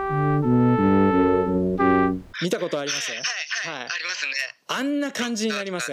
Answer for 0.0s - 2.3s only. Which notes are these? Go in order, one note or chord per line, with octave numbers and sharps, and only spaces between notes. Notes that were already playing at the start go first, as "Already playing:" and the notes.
Already playing: G4
D3
B2 A4
G2
F#2
F#2
F#2 G4